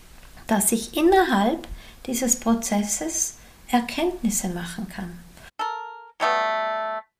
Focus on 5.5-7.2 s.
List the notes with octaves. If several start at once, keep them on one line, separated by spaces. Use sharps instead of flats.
A4 A#4
F#3 G3 A3 B3